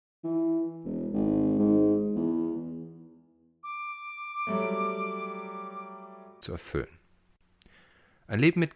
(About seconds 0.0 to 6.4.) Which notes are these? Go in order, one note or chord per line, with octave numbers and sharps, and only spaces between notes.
E3
E1
G#1
G#2
E2
D6
F#3 G3 A3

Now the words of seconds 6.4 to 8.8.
zu erfüllen. Ein Leben mit